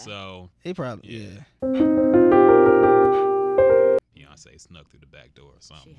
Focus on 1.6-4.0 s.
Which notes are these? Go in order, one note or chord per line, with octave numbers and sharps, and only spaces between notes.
C4
D#4
C4
F4
G4
A#4
A#4
G4
C5
A#4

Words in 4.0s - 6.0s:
yeah. Beyonce snuck through the back door or She something.